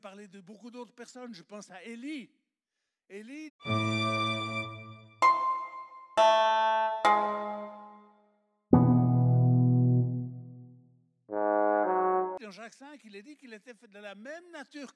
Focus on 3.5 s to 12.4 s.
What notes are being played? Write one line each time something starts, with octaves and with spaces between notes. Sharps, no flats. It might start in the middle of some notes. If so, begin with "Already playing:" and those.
A2 D6
C6
A3
G#3
B2 E3 B3
G#2
F#3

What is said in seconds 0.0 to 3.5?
parler de beaucoup d'autres personnes. Je pense à Élie. Élie,